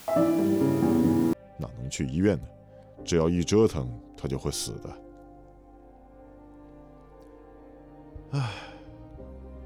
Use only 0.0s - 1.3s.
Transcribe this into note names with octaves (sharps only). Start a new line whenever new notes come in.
E5
E3 D5
G3
C#3
E2
E3